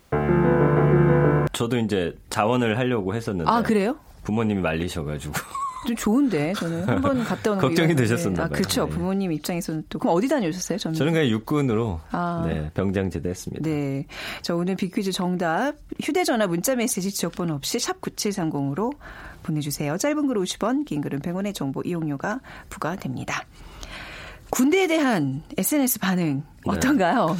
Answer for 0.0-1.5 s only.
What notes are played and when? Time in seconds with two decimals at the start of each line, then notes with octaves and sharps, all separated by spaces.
0.12 D2
0.29 F3
0.44 B3
0.60 D3
0.76 D2
0.92 F3
1.08 B3
1.24 D3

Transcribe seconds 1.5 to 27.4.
저도 이제 자원을 하려고 했었는데 아, 그래요? 부모님이 말리셔가지고 좀 좋은데 저는 한 번 갔다 오는 거 걱정이 이해하는데. 되셨었나 아, 봐요. 그렇죠. 네. 부모님 입장에서는 또 그럼 어디 다녀오셨어요? 저는. 저는 그냥 육군으로 아. 네, 병장 제대했습니다. 네. 자, 오늘 비퀴즈 정답 휴대전화 문자메시지 지역번호 없이 샵 9730으로 보내주세요. 짧은 글 50원, 긴 글은 100원의 정보 이용료가 부과됩니다. 군대에 대한 SNS 반응 어떤가요?